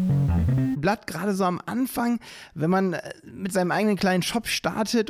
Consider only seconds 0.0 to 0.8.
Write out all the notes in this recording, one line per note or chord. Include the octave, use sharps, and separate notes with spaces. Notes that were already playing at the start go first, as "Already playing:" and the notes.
Already playing: F#3
C#3
E2 F3
A3
C3 A#3
C4